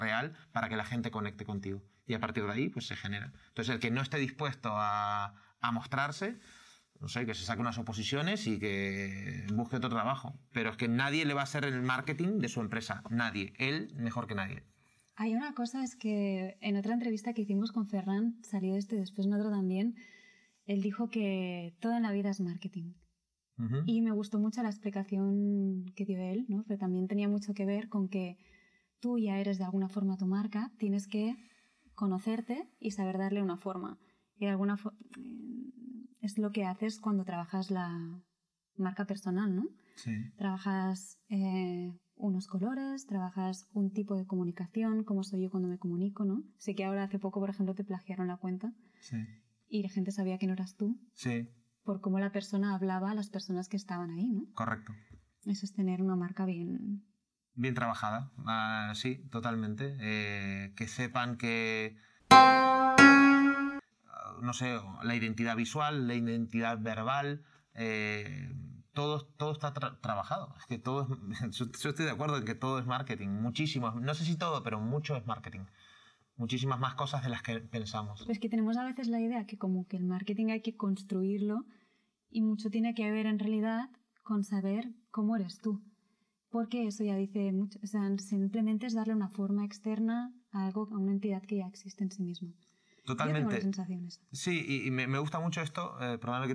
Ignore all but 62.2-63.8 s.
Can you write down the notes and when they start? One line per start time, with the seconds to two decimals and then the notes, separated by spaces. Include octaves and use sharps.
62.31 C4
62.98 C#4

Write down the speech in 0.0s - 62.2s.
real para que la gente conecte contigo. Y a partir de ahí, pues se genera. Entonces, el que no esté dispuesto a, a mostrarse, no sé, que se saque unas oposiciones y que busque otro trabajo. Pero es que nadie le va a hacer el marketing de su empresa. Nadie. Él mejor que nadie. Hay una cosa, es que en otra entrevista que hicimos con Ferran, salió este después en otro también, él dijo que todo en la vida es marketing. Y me gustó mucho la explicación que dio él, ¿no? pero también tenía mucho que ver con que tú ya eres de alguna forma tu marca, tienes que conocerte y saber darle una forma. Y de alguna eh, es lo que haces cuando trabajas la marca personal, ¿no? Sí. Trabajas eh, unos colores, trabajas un tipo de comunicación, como soy yo cuando me comunico, ¿no? Sé que ahora hace poco, por ejemplo, te plagiaron la cuenta sí. y la gente sabía que no eras tú. Sí. Por cómo la persona hablaba a las personas que estaban ahí, ¿no? Correcto. Eso es tener una marca bien... Bien trabajada, ah, sí, totalmente. Eh, que sepan que,